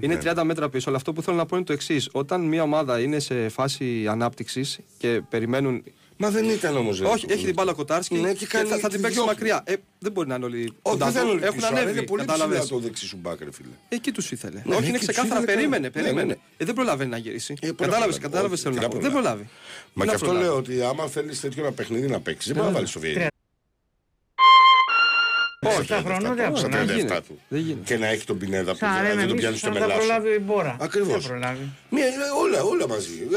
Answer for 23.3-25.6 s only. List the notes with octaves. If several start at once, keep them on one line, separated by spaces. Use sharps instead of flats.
C6
F6